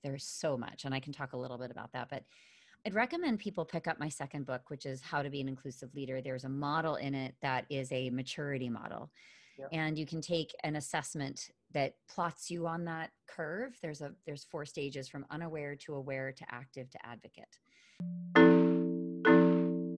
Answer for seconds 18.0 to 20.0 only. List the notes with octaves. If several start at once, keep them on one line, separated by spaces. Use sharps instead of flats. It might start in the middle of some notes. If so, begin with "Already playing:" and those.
Already playing: F3
F3 C4 E4 A4
F3 C4 E4 A4